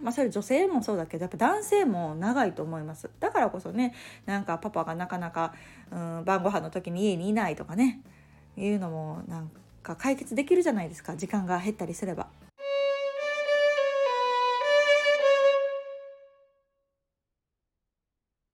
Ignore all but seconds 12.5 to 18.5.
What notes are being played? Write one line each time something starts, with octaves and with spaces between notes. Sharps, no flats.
C#5
D5
D5
C#5
B4
D5
C#5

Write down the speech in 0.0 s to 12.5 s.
まあそれ女性もそうだけどやっぱ男性も長いと思います。だからこそねなんかパパがなかなか、うん、晩ご飯の時に家にいないとかねいうのもなんか解決できるじゃないですか時間が減ったりすれば。